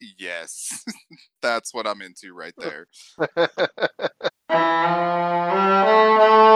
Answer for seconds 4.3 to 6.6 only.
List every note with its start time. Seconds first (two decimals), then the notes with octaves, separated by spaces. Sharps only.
4.50 E3
4.83 F3
5.50 G3
5.85 A3
6.18 A3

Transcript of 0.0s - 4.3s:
yes, that's what I'm into right there.